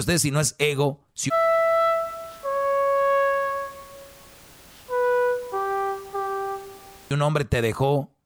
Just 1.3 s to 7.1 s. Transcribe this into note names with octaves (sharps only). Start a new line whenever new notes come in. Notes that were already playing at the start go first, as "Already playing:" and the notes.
Already playing: E5
C#5
B4
G4
G4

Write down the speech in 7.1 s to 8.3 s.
un hombre te dejó